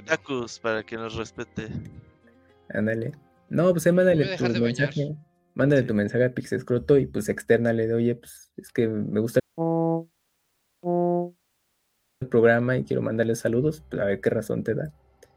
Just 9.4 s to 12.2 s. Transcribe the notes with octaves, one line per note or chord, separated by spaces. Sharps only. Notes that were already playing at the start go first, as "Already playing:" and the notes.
E3
F3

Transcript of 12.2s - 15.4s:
el programa y quiero mandarle saludos, pues a ver qué razón te da.